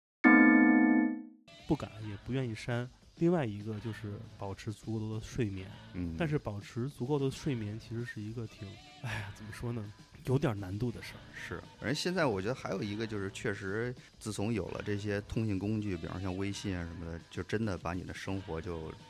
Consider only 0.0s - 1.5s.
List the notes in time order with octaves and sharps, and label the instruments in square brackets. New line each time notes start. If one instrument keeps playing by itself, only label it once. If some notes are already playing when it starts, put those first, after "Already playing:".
[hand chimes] A3 B3 C4 D#4 A6 C#7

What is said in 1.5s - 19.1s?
不敢也不愿意删。另外一个就是保持足够多的睡眠，嗯，但是保持足够的睡眠其实是一个挺，哎呀，怎么说呢，有点难度的事儿。是，反正现在我觉得还有一个就是，确实自从有了这些通信工具，比方像微信啊什么的，就真的把你的生活就